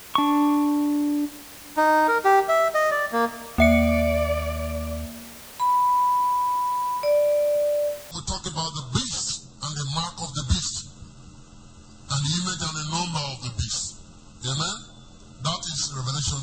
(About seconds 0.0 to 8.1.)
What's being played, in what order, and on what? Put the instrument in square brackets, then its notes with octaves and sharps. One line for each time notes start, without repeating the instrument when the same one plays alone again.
[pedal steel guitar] D4 C#6
[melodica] D#4
A#4
G4
E5
D#5
D5
A#3
[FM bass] D#2 [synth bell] A#3 E5 C#7 [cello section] D5
[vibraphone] B5
D5